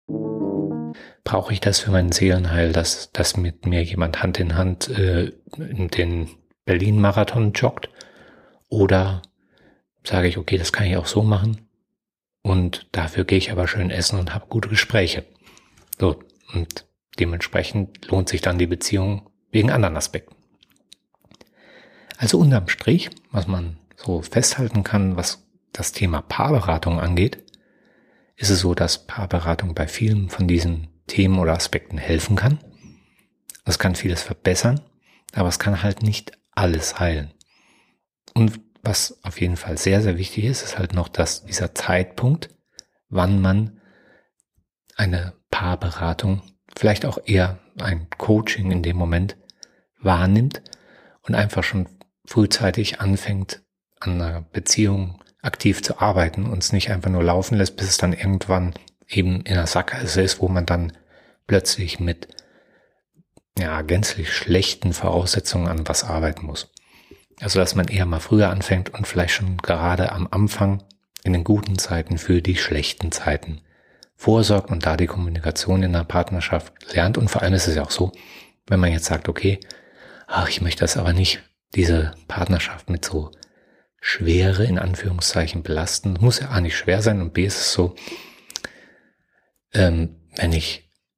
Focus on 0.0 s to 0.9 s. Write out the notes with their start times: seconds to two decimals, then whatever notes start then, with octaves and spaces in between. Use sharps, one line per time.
0.09 A2 D#3
0.24 A3
0.40 G2 D#4
0.55 D#3
0.71 A#3